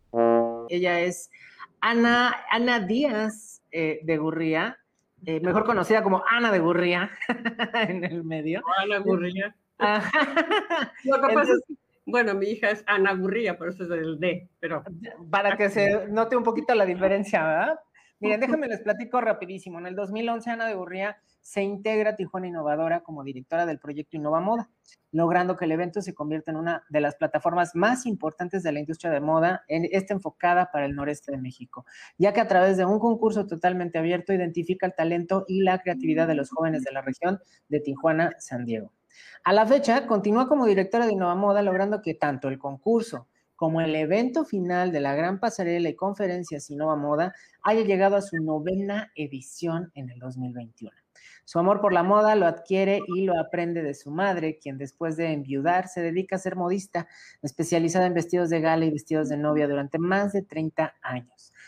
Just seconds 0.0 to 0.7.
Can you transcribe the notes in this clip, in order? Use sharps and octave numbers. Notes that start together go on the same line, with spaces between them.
A#2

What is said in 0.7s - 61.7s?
Ella es Ana, Ana Díaz eh, de Gurría, eh, mejor conocida como Ana de Gurría en el medio. Ana Gurría. Lo que pasa es bueno, mi hija es Ana Gurría, por eso es el D, pero... Para que se note un poquito la diferencia, ¿verdad? Miren, déjenme les platico rapidísimo. En el 2011, Ana de Urría se integra a Tijuana Innovadora como directora del proyecto Innova Moda, logrando que el evento se convierta en una de las plataformas más importantes de la industria de moda, en, esta enfocada para el noreste de México, ya que a través de un concurso totalmente abierto identifica el talento y la creatividad de los jóvenes de la región de Tijuana, San Diego. A la fecha, continúa como directora de Innova Moda, logrando que tanto el concurso como el evento final de la gran pasarela y conferencias Innova Moda haya llegado a su novena edición en el 2021. Su amor por la moda lo adquiere y lo aprende de su madre, quien después de enviudar se dedica a ser modista, especializada en vestidos de gala y vestidos de novia durante más de 30 años.